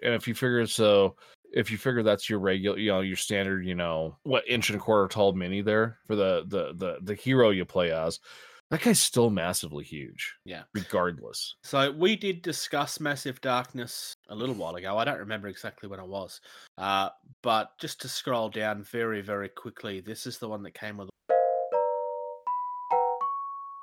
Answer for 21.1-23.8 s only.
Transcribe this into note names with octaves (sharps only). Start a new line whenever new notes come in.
A#4 C5 D#5 F5
B4 D5 A#5
B5
B4 F#5 G5 A#5
C#6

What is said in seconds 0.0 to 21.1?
And if you figure so, if you figure that's your regular, you know, your standard, you know, what inch and a quarter tall mini there for the the the the hero you play as, that guy's still massively huge. Yeah. Regardless. So we did discuss Massive Darkness a little while ago. I don't remember exactly when it was. Uh, but just to scroll down very, very quickly, this is the one that came with